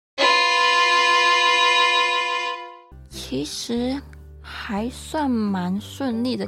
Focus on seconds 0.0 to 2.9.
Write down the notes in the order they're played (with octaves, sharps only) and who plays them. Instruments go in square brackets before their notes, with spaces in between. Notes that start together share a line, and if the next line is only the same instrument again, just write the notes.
[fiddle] F4 B4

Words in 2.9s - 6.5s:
其实还算蛮顺利的。